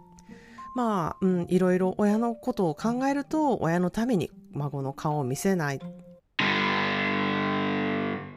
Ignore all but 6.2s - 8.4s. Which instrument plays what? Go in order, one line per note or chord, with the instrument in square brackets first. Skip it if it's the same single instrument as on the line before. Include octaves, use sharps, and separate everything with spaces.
[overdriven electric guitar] G2 D3